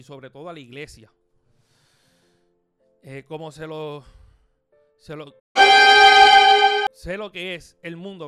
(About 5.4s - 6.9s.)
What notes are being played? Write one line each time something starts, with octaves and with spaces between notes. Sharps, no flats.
G#4 G5